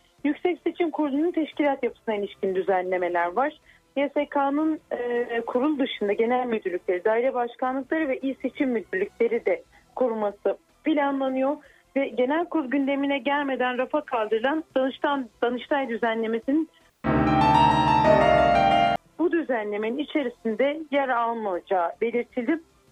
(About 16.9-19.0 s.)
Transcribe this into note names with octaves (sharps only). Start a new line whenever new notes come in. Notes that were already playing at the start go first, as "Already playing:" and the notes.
D2 C3 D#3
G5
A5
A#5
A#5
A5
C2 C3 D#3 A3 D#5
F5
F5
G5
F5